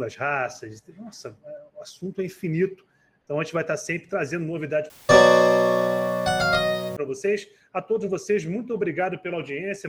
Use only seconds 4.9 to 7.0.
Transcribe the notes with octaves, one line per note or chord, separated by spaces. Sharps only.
B2 F#3 D5
F#5
F5
D#5